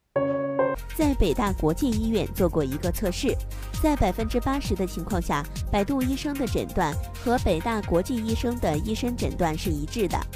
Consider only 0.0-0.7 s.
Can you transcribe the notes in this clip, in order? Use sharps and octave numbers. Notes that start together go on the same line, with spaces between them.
C#3 C#5
C5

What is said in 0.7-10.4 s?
在北大国际医院做过一个测试，在百分之八十的情况下，百度医生的诊断和北大国际医生的医生诊断是一致的，